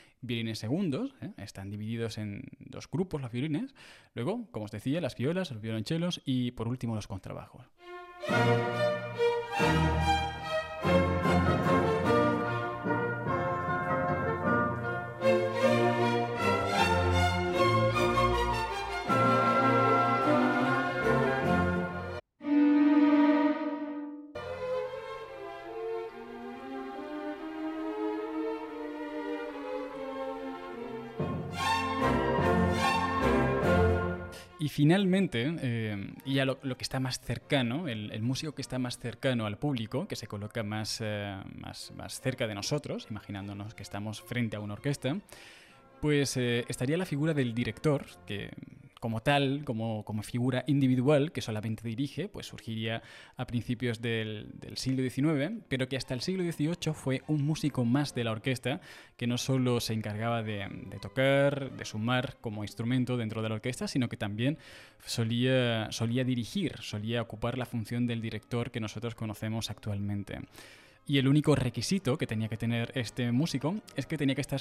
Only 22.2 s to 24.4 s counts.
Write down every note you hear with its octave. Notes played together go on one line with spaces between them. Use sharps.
B3 D4 D#4